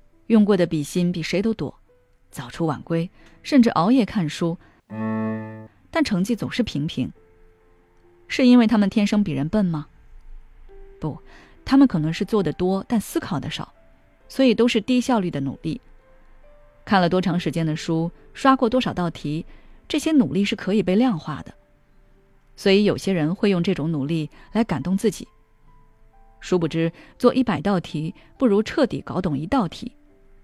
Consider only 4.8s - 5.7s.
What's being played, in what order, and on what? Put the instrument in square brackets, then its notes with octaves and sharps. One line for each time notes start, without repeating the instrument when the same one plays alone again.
[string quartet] A2 [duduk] A3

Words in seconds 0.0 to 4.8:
用过的笔芯比谁都多，早出晚归，甚至熬夜看书，